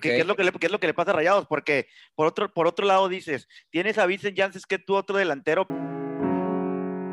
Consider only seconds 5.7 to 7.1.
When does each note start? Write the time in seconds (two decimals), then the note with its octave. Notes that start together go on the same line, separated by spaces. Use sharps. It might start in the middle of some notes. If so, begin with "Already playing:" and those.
Already playing: C#3 E3
6.19 C#3 F#3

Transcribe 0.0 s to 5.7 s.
qué- qué es lo que le, qué es lo que le pasa a Rayados? Porque por otro, por otro lado dices, tienes a Vincent Janssen que tú otro delantero,